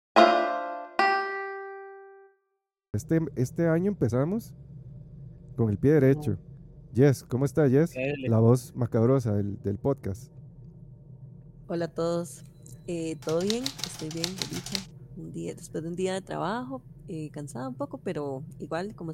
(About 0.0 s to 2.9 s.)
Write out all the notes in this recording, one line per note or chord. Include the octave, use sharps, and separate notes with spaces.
D4 F4 C5 E5 G#5
G4